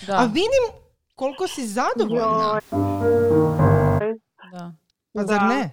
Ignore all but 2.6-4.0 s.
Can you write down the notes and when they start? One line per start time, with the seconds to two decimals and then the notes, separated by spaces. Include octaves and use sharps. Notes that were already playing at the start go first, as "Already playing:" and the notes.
2.72 G2
3.01 A#3
3.30 D#3
3.59 G1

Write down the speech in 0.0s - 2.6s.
Da. A vidim koliko si zadovoljna.